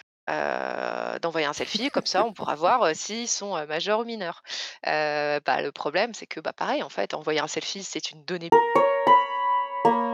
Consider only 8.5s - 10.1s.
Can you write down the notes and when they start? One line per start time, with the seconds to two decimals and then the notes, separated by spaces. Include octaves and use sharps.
8.52 A#4
8.75 C#5
9.07 B5
9.85 A#3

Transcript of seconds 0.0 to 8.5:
Euh, d'envoyer un selfie, comme ça on pourra voir euh, s'ils sont majeurs ou mineurs. bah, le problème, c'est que bah, pareil, en fait, envoyer un selfie, c'est une donnée